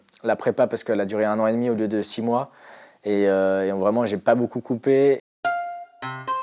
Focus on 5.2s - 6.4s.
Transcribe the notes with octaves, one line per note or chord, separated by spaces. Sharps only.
F5
C3
C5